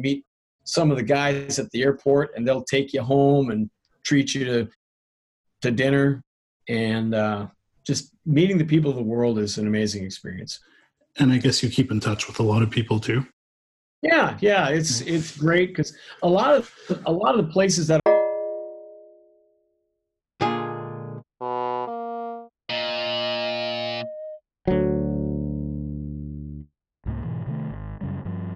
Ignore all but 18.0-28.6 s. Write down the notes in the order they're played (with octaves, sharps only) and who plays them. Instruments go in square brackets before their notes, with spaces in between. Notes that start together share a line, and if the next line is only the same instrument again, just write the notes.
[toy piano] F4 G#4 D5 D#5 F#5 A#5
[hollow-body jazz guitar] A#2 D3 G#3 F4 G#4
[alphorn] B2
A#3
[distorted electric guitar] A#2 [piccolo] D#5
[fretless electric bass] D2 F#3
[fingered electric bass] C2 G#2 G3 A#3
G#2 B2 E3
C3 D#3 A3
G#1
F#2 C#3 G3
G2 F3